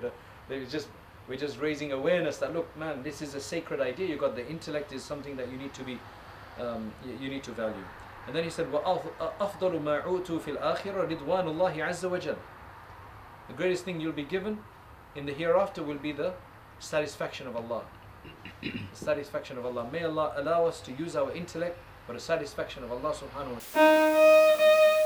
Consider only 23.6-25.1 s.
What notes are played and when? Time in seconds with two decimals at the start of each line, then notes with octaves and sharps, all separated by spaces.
23.75 D#4
24.13 D#5
24.57 D#5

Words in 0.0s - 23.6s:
The, there's just we're just raising awareness that look, man, this is a sacred idea. You got the intellect is something that you need to be, um, you, you need to value. And then he said, وَأَفْضَلُ مَا عُوتُوا فِي الْآخِرَةِ رِضْوَانُ اللَّهِ عَزَّ وَجَلَ The greatest thing you'll be given in the hereafter will be the satisfaction of Allah. the satisfaction of Allah. May Allah allow us to use our intellect for the satisfaction of Allah subhanahu wa